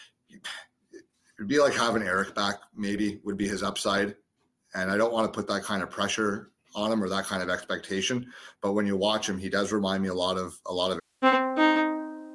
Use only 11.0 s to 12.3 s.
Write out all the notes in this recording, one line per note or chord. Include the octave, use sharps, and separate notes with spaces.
C4
D#4